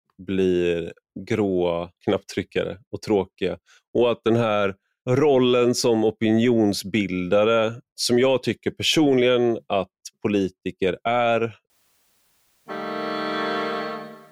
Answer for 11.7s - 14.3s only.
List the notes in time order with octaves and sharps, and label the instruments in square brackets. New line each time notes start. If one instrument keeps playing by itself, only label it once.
[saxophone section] D#3 G3 A3 A#3 D#4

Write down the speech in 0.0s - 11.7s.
blir gråa knapptryckare och tråkiga. Och att den här rollen som opinionsbildare, som jag tycker personligen att politiker är,